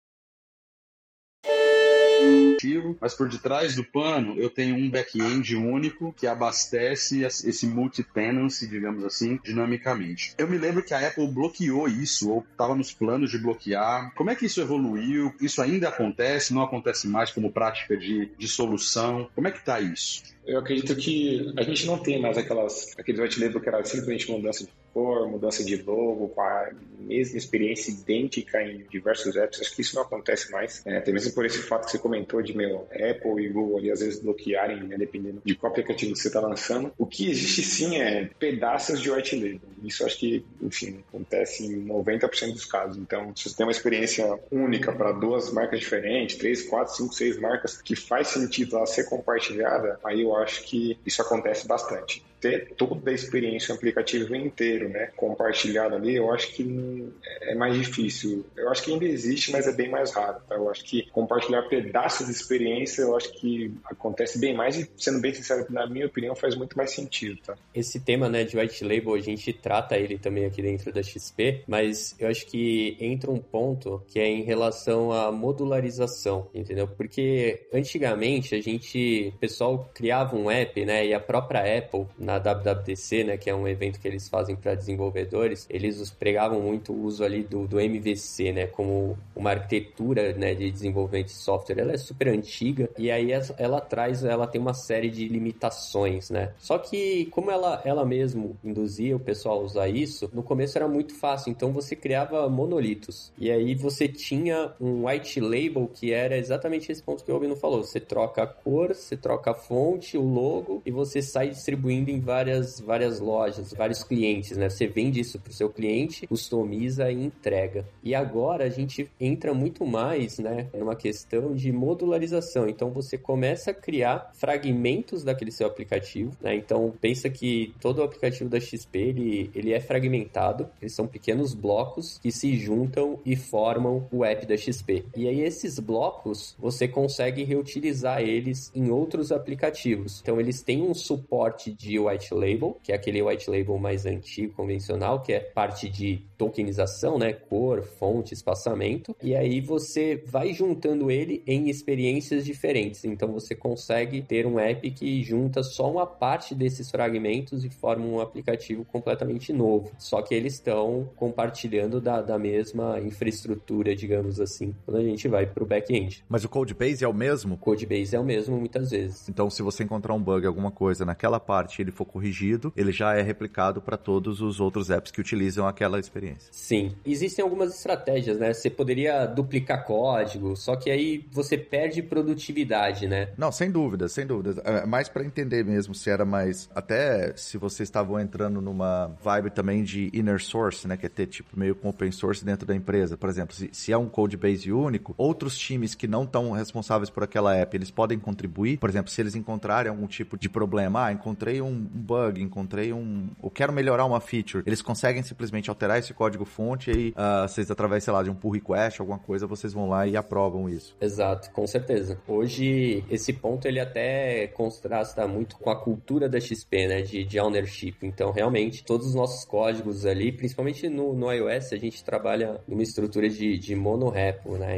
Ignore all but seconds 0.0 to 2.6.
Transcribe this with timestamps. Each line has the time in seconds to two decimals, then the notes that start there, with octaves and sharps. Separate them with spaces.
1.47 A4 D5
2.19 C#4